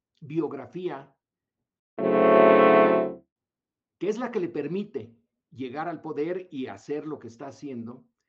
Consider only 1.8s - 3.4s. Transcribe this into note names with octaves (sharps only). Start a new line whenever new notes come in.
D2 C#3 F#3 A3 C4 E4